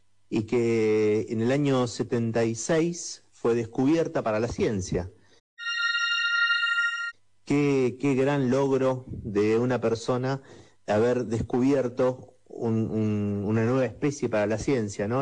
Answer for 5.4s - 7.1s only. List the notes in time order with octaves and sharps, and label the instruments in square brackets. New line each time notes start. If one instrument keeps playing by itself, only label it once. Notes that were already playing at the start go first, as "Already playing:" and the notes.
[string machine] F6 A#6